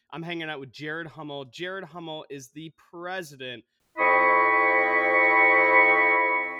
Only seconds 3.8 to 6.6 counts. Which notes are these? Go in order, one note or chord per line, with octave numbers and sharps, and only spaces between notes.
F2 C4 E4 D#5 B5 C#6